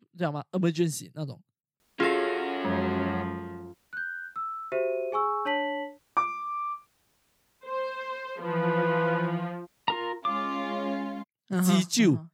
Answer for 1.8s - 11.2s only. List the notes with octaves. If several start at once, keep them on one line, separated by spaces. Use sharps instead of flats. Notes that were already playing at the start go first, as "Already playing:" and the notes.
C#4 F4 F#4 G#4 A4 F5 A#6
F#2 F3 G#3
F#6 G6
E6
F#4 G4 C5 E5 D#7
G#4 G#5 C#6 E6
D4 C#5 A5 B6 F#7
D6
C5
E3 F3 B4
F4 A#4 A#5
G#3 C#4 F4 D6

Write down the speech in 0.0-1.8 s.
叫什么 emergency 那种